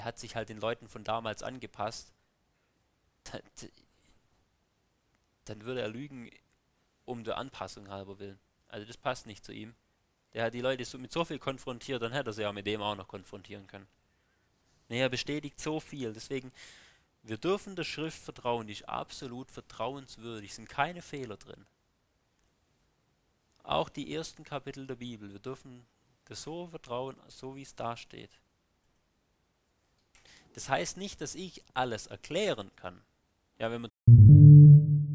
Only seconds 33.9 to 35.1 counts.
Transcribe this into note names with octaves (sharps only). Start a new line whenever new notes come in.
A#2
G#2
D3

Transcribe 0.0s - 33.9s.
hat sich halt den Leuten von damals angepasst, dann, dann würde er lügen um der Anpassung halber willen. Also das passt nicht zu ihm. Der hat die Leute so, mit so viel konfrontiert, dann hätte er sie ja mit dem auch noch konfrontieren können. Nee, er bestätigt so viel. Deswegen, wir dürfen der Schrift vertrauen, die ist absolut vertrauenswürdig, sind keine Fehler drin. Auch die ersten Kapitel der Bibel, wir dürfen das so vertrauen, so wie es da steht. Das heißt nicht, dass ich alles erklären kann. Ja, wenn wir